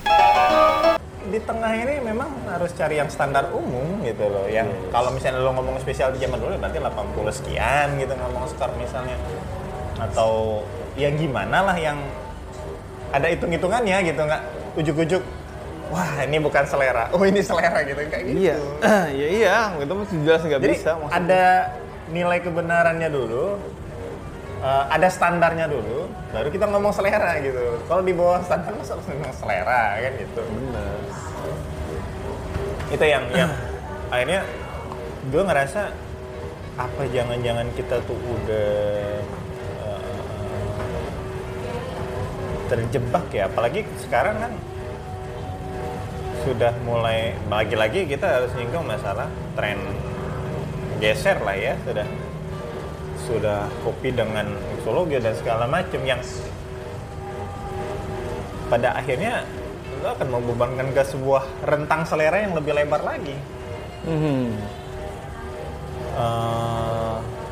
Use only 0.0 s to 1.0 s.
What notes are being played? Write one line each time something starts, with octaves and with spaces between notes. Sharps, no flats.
E5 G#5
D5 F#5 G#5 A#5
C5 D5 F#5 C6
D#4 C#5 D5 D#6
C#5
E4 A4